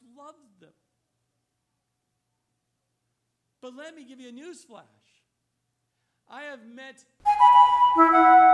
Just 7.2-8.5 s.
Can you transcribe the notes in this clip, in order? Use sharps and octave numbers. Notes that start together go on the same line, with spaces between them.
G#5
B5
B5
E4
F#5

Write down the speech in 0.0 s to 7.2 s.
loves them? But let me give you a news flash. I have met